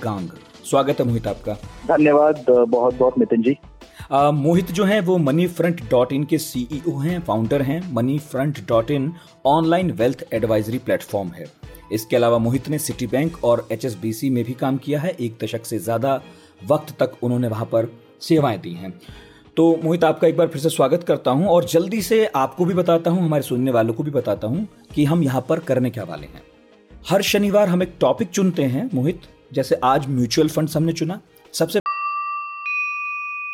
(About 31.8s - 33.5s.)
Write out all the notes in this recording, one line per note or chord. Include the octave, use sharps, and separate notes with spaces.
D6
D#7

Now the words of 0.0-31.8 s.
गांग। स्वागत है मोहित आपका। धन्यवाद बहुत बहुत नितिन जी। आ, मोहित जो है वो मनी फ्रंट डॉट इन के सीईओ हैं फाउंडर हैं। Money front dot in online wealth advisory platform है। इसके अलावा मोहित ने सिटी बैंक और एचएसबीसी में भी काम किया है। एक दशक से ज़्यादा वक्त तक उन्होंने वहाँ पर सेवाएँ दी हैं। तो मोहित आपका एक बार फिर से स्वागत करता हूँ और जल्दी से आपको भी बताता हूँ हमारे सुनने वालों को भी बताता हूँ कि हम यहाँ पर करने क्या वाले हैं। हर शनिवार हम एक टॉपिक चुनते हैं मोहित। जैसे आज म्यूचुअल फंड हमने चुना। सबसे